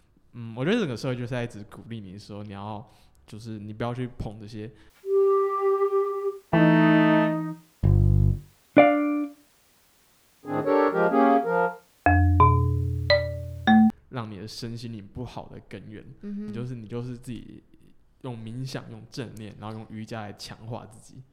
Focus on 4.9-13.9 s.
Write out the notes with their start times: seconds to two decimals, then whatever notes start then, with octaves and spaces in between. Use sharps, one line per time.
5.05 G4
6.53 E3 A3 D#4
7.84 G1
8.77 D4 D5 F5
10.46 A2 D#3 C4 D4 G#4
10.65 D4 G4 A4 A#4 C#5
10.92 F3 G#3 G4 A#4
11.10 A#3 C#4 G4 G#4
11.45 F3 A#4
12.06 F2
12.40 B2
13.10 D5
13.67 A3